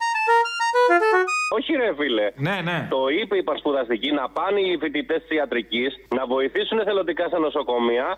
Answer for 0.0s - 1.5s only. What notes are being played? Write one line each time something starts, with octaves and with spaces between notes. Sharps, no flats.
A#5
A5
A#4
F6
A#5
B4
F4
A4
F#4
D#6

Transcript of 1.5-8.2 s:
Όχι ρε φίλε. Ναι, ναι. Το είπε η πασπουδαστική να πάνε οι φοιτητές της ιατρικής να βοηθήσουν εθελοντικά σε νοσοκομεία